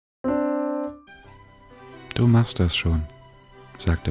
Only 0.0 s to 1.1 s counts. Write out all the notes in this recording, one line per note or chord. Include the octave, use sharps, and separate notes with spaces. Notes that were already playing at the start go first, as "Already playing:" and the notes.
C4 D4